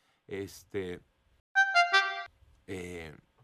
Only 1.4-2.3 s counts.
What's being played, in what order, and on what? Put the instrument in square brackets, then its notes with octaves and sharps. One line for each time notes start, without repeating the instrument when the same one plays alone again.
[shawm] G5
F5
G4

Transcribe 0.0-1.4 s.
este,